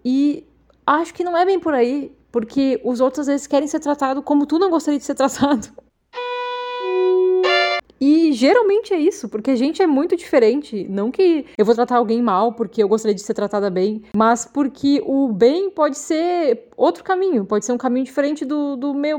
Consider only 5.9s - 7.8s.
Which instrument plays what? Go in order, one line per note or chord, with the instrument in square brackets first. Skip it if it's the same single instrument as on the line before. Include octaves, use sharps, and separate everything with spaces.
[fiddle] B4
[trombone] F#4
[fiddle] D5 F5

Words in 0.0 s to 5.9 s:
E acho que não é bem por aí, porque os outros às vezes querem ser tratados como tu não gostaria de ser tratado.